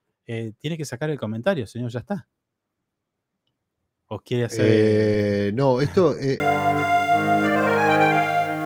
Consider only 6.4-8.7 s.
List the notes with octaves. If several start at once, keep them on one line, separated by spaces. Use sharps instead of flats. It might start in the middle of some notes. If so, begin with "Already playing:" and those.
Already playing: G2 D3 F5
F5
G#2 D#3
D5
C5
A#4
G#5
G5
G5
F5
D#3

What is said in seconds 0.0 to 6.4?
eh, tiene que sacar el comentario, señor, ya está. ¿O quiere hacer.? Eh, no, esto,